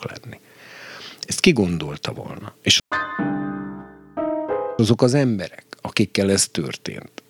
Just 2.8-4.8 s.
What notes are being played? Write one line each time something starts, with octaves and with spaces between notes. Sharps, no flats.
C6 D#6 F#6 G6 A6
C2 D3
D#4 E4
G#4 B4 C5